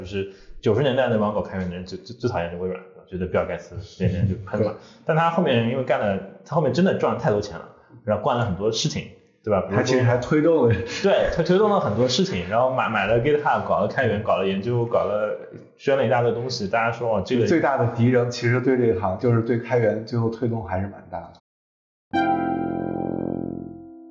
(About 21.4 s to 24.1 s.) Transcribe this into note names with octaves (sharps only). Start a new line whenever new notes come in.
F1 C4 E4 F5 G5